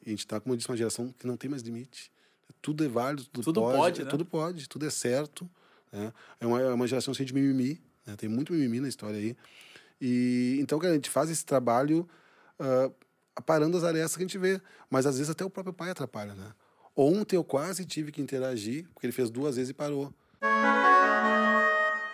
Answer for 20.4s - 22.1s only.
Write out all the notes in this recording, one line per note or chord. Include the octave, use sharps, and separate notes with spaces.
A3 C#5
C#4 B4
B4
F#4 C#5
A3 D#5
A3 D#5